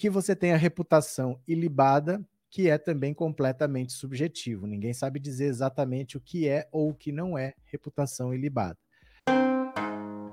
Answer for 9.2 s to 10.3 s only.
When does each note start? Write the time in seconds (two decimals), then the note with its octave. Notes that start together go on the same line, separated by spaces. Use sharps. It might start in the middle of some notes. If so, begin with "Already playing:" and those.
9.27 C4
9.76 G#2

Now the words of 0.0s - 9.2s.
que você tenha reputação ilibada que é também completamente subjetivo. Ninguém sabe dizer exatamente o que é ou o que não é reputação ilibada.